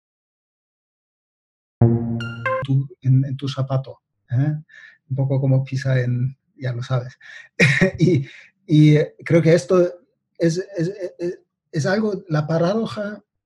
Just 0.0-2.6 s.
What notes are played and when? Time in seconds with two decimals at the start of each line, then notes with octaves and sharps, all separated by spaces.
1.81 A#2
2.20 F6
2.46 C5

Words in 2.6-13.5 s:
tu, en, tu zapato. ¿eh? Un poco como pisa en, ya lo sabes. y, y, creo que esto es, es, es, algo, la paradoja